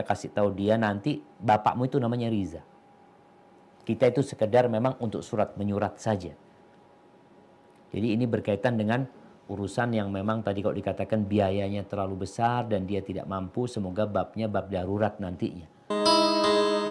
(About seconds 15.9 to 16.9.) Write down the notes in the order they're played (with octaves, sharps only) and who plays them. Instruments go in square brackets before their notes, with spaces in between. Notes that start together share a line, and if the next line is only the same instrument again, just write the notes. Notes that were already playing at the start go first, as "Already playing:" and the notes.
Already playing: [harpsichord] G#3 [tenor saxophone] D#4
[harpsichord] E4
G#3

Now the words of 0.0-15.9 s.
kasih tahu dia nanti bapakmu itu namanya Riza. Kita itu sekedar memang untuk surat menyurat saja. Jadi ini berkaitan dengan urusan yang memang tadi kok dikatakan biayanya terlalu besar dan dia tidak mampu, semoga babnya bab darurat nantinya.